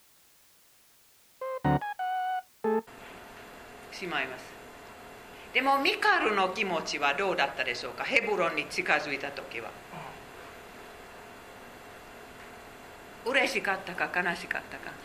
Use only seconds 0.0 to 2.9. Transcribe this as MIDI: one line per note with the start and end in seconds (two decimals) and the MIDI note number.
1.41 1.57 72
1.65 1.77 38
1.65 1.77 50
1.65 1.77 54
1.65 1.77 60
1.65 1.77 78
1.65 1.77 82
1.81 1.92 80
1.99 2.39 78
2.64 2.79 57
2.64 2.79 68
2.64 2.79 69